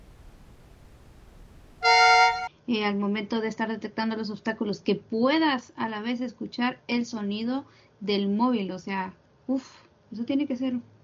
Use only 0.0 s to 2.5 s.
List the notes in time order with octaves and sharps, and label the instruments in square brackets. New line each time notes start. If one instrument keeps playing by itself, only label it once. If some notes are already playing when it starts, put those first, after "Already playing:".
[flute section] A#4 F#5 F6 [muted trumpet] F5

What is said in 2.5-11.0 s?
eh, al momento de estar detectando los obstáculos, que puedas a la vez escuchar el sonido del móvil, o sea, uff, eso tiene que ser,